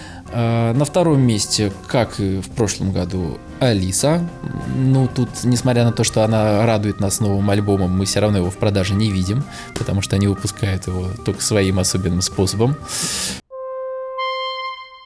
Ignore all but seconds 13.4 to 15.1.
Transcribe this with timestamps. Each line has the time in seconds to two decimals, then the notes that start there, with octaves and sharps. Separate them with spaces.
13.53 C5
14.17 C6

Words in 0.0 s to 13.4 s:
Э, на втором месте, как и в прошлом году, Алиса. Ну, тут, несмотря на то, что она радует нас новым альбомом, мы все равно его в продаже не видим, потому что они выпускают его только своим особенным способом.